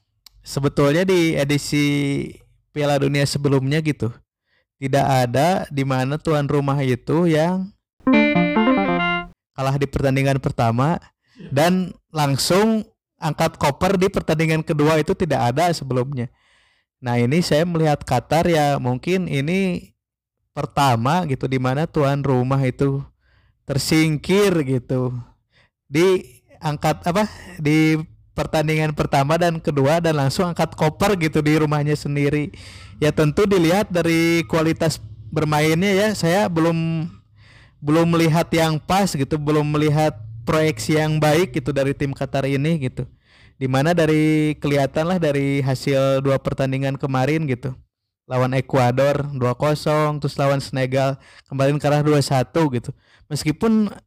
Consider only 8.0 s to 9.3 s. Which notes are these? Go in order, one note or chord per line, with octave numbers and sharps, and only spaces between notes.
C4
A3 D4
F3 D4
A3 F4
C4
D4
G3
F3 C4
F4